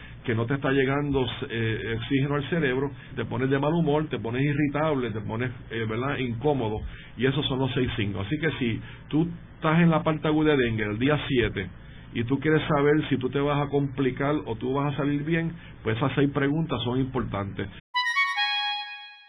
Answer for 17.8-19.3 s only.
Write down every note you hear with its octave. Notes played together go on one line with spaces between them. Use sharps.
B5
A#6
C#6
A#6
G#5